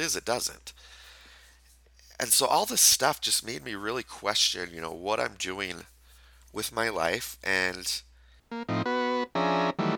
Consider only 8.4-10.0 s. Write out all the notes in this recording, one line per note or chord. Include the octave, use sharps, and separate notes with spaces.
A#3
A2 F3 C4 D#4
B3 F#4 B4
F3 C#4 D4 G#4 E5 A#5
D#3 E3 F#3 G3 A3